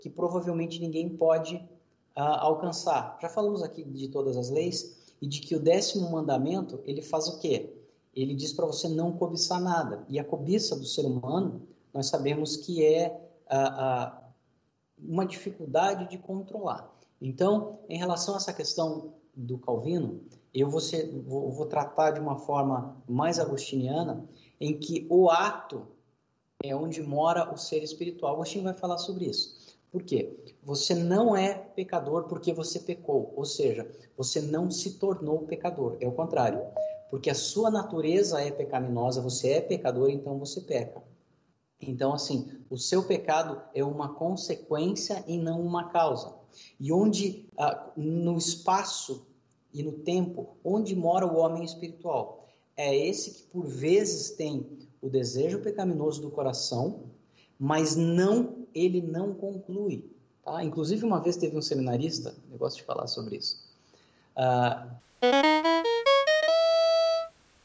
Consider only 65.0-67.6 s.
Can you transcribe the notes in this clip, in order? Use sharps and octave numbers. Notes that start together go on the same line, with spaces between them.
B3
C#4
D#4
E4
A#4
C#5
D#5
D#5
E5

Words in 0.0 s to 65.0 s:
que provavelmente ninguém pode uh, alcançar. Já falamos aqui de todas as leis e de que o décimo mandamento ele faz o quê? Ele diz para você não cobiçar nada. E a cobiça do ser humano, nós sabemos que é uh, uh, uma dificuldade de controlar. Então, em relação a essa questão do Calvino, eu vou, ser, vou, vou tratar de uma forma mais agostiniana, em que o ato é onde mora o ser espiritual. Agostinho vai falar sobre isso. Por quê? Você não é pecador porque você pecou, ou seja, você não se tornou pecador, é o contrário. Porque a sua natureza é pecaminosa, você é pecador, então você peca. Então, assim, o seu pecado é uma consequência e não uma causa. E onde, ah, no espaço e no tempo, onde mora o homem espiritual? É esse que por vezes tem o desejo pecaminoso do coração, mas não ele não conclui. Tá? Inclusive, uma vez teve um seminarista, eu gosto de falar sobre isso, uh,